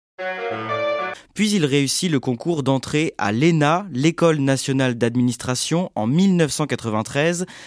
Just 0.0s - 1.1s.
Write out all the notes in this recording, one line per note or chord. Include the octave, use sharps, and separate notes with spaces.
F#3
A#3
A2
D5
F#3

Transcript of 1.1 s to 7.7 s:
Puis il réussit le concours d'entrée à l'ENA, l'École nationale d'administration, en 1993.